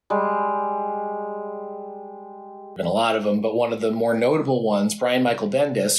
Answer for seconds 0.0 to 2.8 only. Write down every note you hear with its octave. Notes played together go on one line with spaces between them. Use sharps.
G3 G#3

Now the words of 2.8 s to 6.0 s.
been a lot of them, but one of the more notable ones, Brian Michael Bendis,